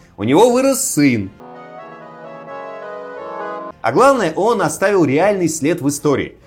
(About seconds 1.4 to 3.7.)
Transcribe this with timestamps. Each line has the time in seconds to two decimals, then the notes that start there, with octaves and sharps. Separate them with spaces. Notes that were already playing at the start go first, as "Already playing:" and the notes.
Already playing: E2 C#3 F#3 B3
1.54 D#5 F#5
1.77 D#2 C#3 E3 C#5 E5
1.91 E5
2.00 B4 D#5
2.23 C#5 E5
2.47 F#2 C#3 G#3 C#5 E5
2.81 B4 D#5
3.16 F#2 E3 G#3 A4 C#5
3.39 G#4 B4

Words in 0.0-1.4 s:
У него вырос сын.